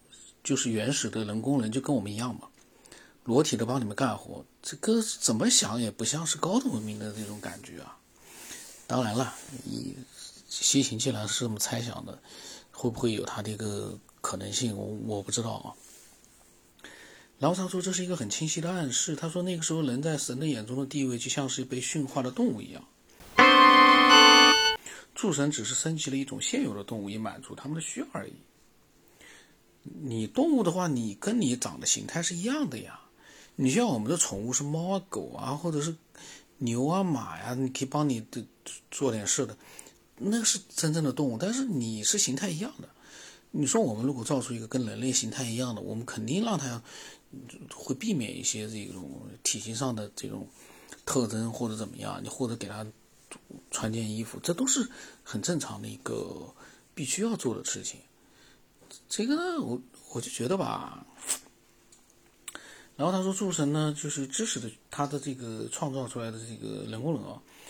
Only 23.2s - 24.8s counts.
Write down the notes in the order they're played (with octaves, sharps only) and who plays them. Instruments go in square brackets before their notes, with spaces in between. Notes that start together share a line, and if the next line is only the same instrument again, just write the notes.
[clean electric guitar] B3 C4 C5 [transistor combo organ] D4 C#6 D#6 [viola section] C6
[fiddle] A4 F#6